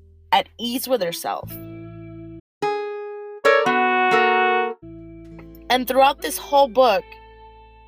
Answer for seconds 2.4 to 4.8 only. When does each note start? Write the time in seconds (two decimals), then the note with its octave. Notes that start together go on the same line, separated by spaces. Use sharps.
2.62 G#4
3.45 A4 A#4 C#5 D5
3.66 B3 F#4
4.11 A#3 A4 A#4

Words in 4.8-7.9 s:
and throughout this whole book,